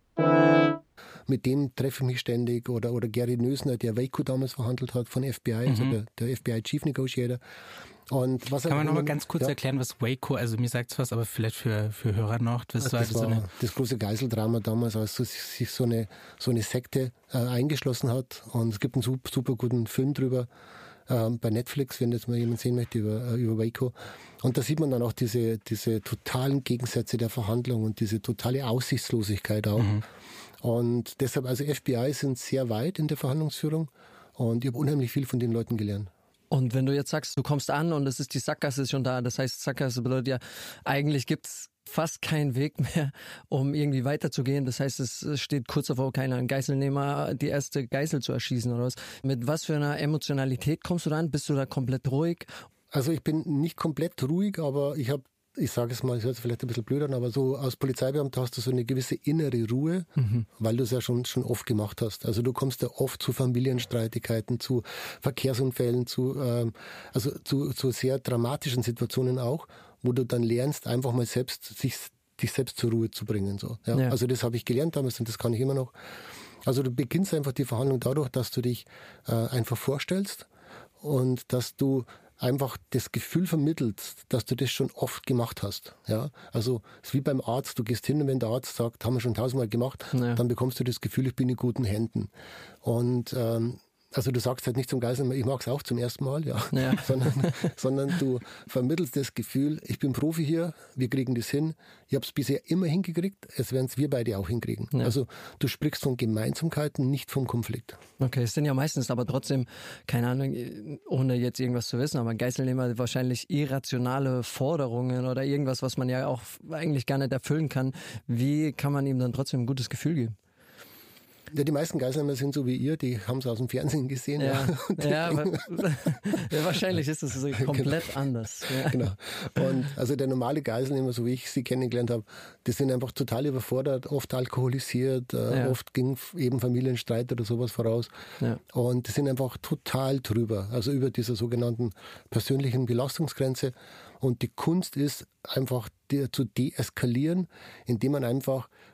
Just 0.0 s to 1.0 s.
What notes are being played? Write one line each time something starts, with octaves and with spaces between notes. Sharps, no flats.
D3 E3 C4 D4 E4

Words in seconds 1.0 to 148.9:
Mit dem treffe ich mich ständig. Oder, oder Gary Nösner, der Waco damals verhandelt hat von FBI, also mhm. also der, der FBI Chief Negotiator. Und was Kann man noch mal ganz kurz ja. erklären, was Waco, also mir sagt's was, aber vielleicht für, für Hörer noch. Das, das war, das, war so das große Geiseldrama damals, als sich so eine, so eine Sekte äh, eingeschlossen hat. Und es gibt einen super, super guten Film drüber ähm, bei Netflix, wenn jetzt mal jemand sehen möchte über, äh, über Waco. Und da sieht man dann auch diese, diese totalen Gegensätze der Verhandlung und diese totale Aussichtslosigkeit auch. Mhm. Und deshalb, also FBI sind sehr weit in der Verhandlungsführung und ich habe unheimlich viel von den Leuten gelernt. Und wenn du jetzt sagst, du kommst an und es ist die Sackgasse ist schon da, das heißt Sackgasse bedeutet ja, eigentlich gibt's fast keinen Weg mehr, um irgendwie weiterzugehen. Das heißt, es steht kurz davor, keiner ein Geiselnehmer die erste Geisel zu erschießen oder was. Mit was für einer Emotionalität kommst du dann? Bist du da komplett ruhig? Also ich bin nicht komplett ruhig, aber ich habe ich sage es mal, ich hört vielleicht ein bisschen blöd an, aber so als Polizeibeamter hast du so eine gewisse innere Ruhe, mhm. weil du es ja schon, schon oft gemacht hast. Also du kommst ja oft zu Familienstreitigkeiten, zu Verkehrsunfällen, zu, ähm, also zu, zu sehr dramatischen Situationen auch, wo du dann lernst, einfach mal selbst sich, dich selbst zur Ruhe zu bringen. So. Ja? ja. Also das habe ich gelernt damals und das kann ich immer noch. Also du beginnst einfach die Verhandlung dadurch, dass du dich äh, einfach vorstellst und dass du einfach das Gefühl vermittelst, dass du das schon oft gemacht hast. Ja, also es ist wie beim Arzt. Du gehst hin und wenn der Arzt sagt, haben wir schon tausendmal gemacht, ja. dann bekommst du das Gefühl, ich bin in guten Händen. Und ähm, also du sagst halt nicht zum Geiselnehmer, ich mag es auch zum ersten Mal, ja, ja. sondern, sondern du vermittelst das Gefühl, ich bin Profi hier, wir kriegen das hin. Ich habe es bisher immer hingekriegt, es werden es wir beide auch hinkriegen. Ja. Also du sprichst von Gemeinsamkeiten, nicht vom Konflikt. Okay, es sind ja meistens aber trotzdem, keine Ahnung, ohne jetzt irgendwas zu wissen, aber Geiselnehmer wahrscheinlich irrationale Forderungen oder irgendwas, was man ja auch eigentlich gar nicht erfüllen kann. Wie kann man ihm dann trotzdem ein gutes Gefühl geben? Ja, die meisten Geiselnehmer sind so wie ihr, die haben es aus dem Fernsehen gesehen. Ja, ja, ja, ja wahrscheinlich ist das so komplett genau. anders. Genau. Und also der normale Geiselnehmer, so wie ich sie kennengelernt habe, die sind einfach total überfordert, oft alkoholisiert, äh, oft ging eben Familienstreit oder sowas voraus. Und die sind einfach total drüber, also über dieser sogenannten persönlichen Belastungsgrenze. Und die Kunst ist einfach zu deeskalieren, indem man einfach